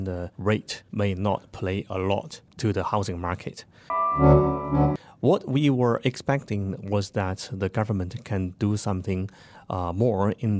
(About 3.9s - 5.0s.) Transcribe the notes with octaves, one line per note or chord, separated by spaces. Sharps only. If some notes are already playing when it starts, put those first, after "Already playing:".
Already playing: E5 B5 D6
D2 D3 F#3 C#4
D2 D3 F#3 C#4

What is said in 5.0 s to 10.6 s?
What we were expecting was that the government can do something uh, more in